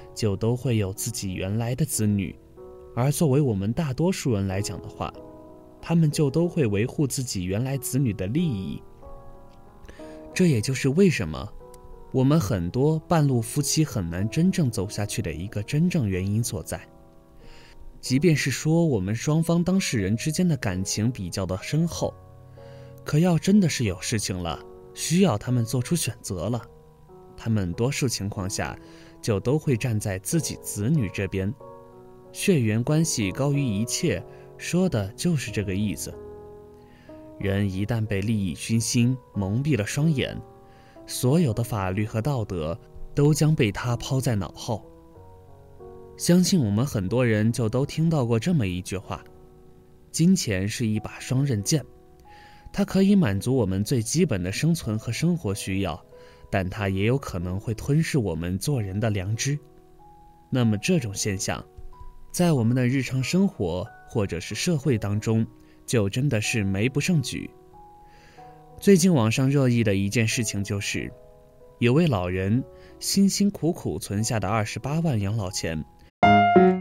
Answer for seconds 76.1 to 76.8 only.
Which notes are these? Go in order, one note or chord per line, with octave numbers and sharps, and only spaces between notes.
G#2 F5
F#3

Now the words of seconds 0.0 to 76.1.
就都会有自己原来的子女，而作为我们大多数人来讲的话，他们就都会维护自己原来子女的利益。这也就是为什么我们很多半路夫妻很难真正走下去的一个真正原因所在。即便是说我们双方当事人之间的感情比较的深厚，可要真的是有事情了，需要他们做出选择了，他们多数情况下就都会站在自己子女这边。血缘关系高于一切，说的就是这个意思。人一旦被利益熏心，蒙蔽了双眼，所有的法律和道德都将被他抛在脑后。相信我们很多人就都听到过这么一句话：“金钱是一把双刃剑，它可以满足我们最基本的生存和生活需要，但它也有可能会吞噬我们做人的良知。”那么这种现象，在我们的日常生活或者是社会当中，就真的是没不胜举。最近网上热议的一件事情就是，有位老人辛辛苦苦存下的二十八万养老钱。